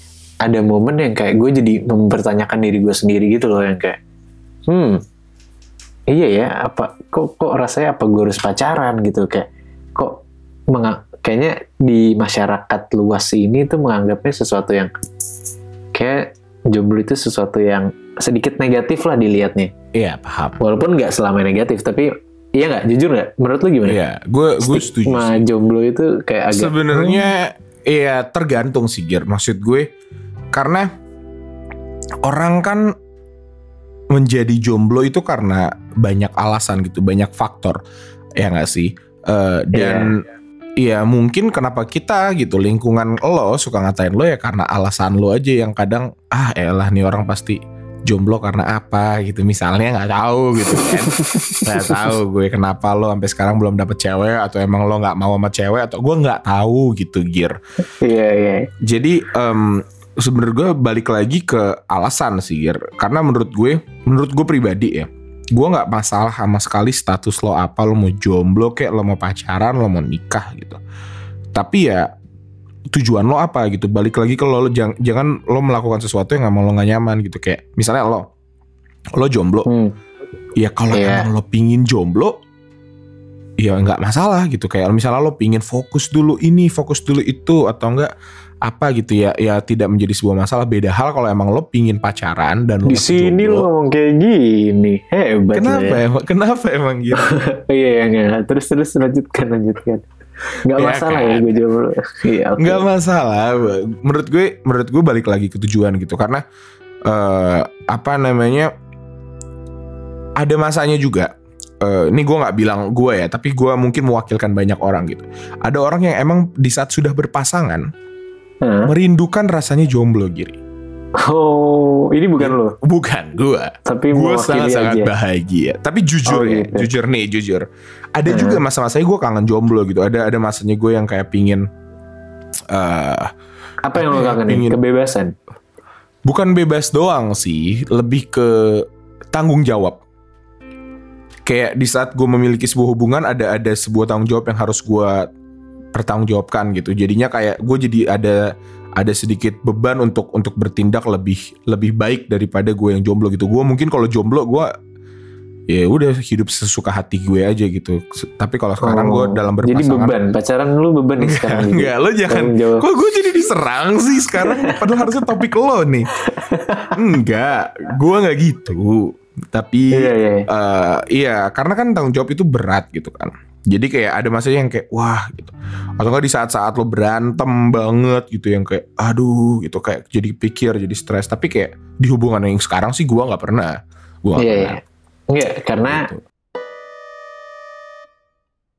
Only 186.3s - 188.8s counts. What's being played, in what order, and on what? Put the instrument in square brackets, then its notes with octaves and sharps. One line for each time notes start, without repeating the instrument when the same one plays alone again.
[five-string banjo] B4 [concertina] D5 D#5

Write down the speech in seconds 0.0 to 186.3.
ada momen yang kayak gue jadi mempertanyakan diri gue sendiri gitu loh yang kayak, hmm, iya ya apa kok kok rasanya apa gue harus pacaran gitu kayak kok kayaknya di masyarakat luas ini tuh menganggapnya sesuatu yang kayak jomblo itu sesuatu yang sedikit negatif lah dilihatnya Iya paham. walaupun nggak selama negatif tapi iya nggak jujur nggak menurut lu gimana Iya, gue gue setuju. Stigma jomblo itu kayak agak Sebenarnya iya tergantung sih Gir. Maksud gue karena orang kan menjadi jomblo itu karena banyak alasan gitu, banyak faktor. Ya nggak sih? Eh, dan ya mungkin kenapa kita gitu lingkungan lo suka ngatain lo ya karena alasan lo aja yang kadang ah elah nih orang pasti jomblo karena apa gitu. Misalnya nggak tahu gitu kan. Nggak tahu gue kenapa lo sampai sekarang belum dapet cewek atau emang lo nggak mau sama cewek atau gue nggak tahu gitu gear Iya iya. jadi em sebenarnya gue balik lagi ke alasan sih gear karena menurut gue menurut gue pribadi ya gue nggak masalah sama sekali status lo apa lo mau jomblo kayak lo mau pacaran lo mau nikah gitu tapi ya tujuan lo apa gitu balik lagi ke lo, lo jangan, jangan lo melakukan sesuatu yang emang lo gak nyaman gitu kayak misalnya lo lo jomblo Hmm. ya kalau Iya. emang lo pingin jomblo ya nggak masalah gitu kayak misalnya lo pingin fokus dulu ini fokus dulu itu atau enggak apa gitu ya ya tidak menjadi sebuah masalah beda hal kalau emang lo pingin pacaran dan lo Di sini lo ngomong kayak gini. Hebat lo kenapa ya. emang kenapa emang gitu Iya iya enggak. Terus terus lanjutkan lanjutkan. Gak Ya masalah kan? ya gue jomblo. Iya oke. nggak masalah menurut gue menurut gue balik lagi ke tujuan gitu karena eh apa namanya ada masanya juga eh, ini gue nggak bilang gue ya tapi gue mungkin mewakilkan banyak orang gitu ada orang yang emang di saat sudah berpasangan Hah? merindukan rasanya jomblo giri Oh ini bukan lo. bukan gue Tapi gue sangat sangat aja. bahagia tapi jujur Oh, ya gitu. jujur nih jujur ada Hmm. juga masa-masanya gue kangen jomblo gitu ada ada masanya gue yang kayak pingin eh Apa yang lo ya, kangenin? pingin- Kebebasan. bukan bebas doang sih, lebih ke tanggung jawab. Kayak di saat gue memiliki sebuah hubungan ada ada sebuah tanggung jawab yang harus gue pertanggungjawabkan gitu. Jadinya kayak gue jadi ada ada sedikit beban untuk untuk bertindak lebih lebih baik daripada gue yang jomblo gitu. Gue mungkin kalau jomblo gue ya udah hidup sesuka hati gue aja gitu. Tapi kalau sekarang gue Oh, dalam Jadi berpasangan beban. Pacaran lu beban nih sekarang. gitu. Enggak, lo jangan. Kok gue jadi diserang sih sekarang? Padahal harusnya topik lo nih. Enggak, gue nggak gitu. Tapi Iya iya. eh, iya, karena kan tanggung jawab itu berat gitu kan. Jadi kayak ada masanya yang kayak wah gitu. Atau enggak di saat-saat lo berantem banget gitu yang kayak aduh gitu kayak jadi pikir jadi stres. Tapi kayak di hubungan yang sekarang sih gue nggak pernah. Gue nggak Iya pernah. iya. Enggak, karena Gitu.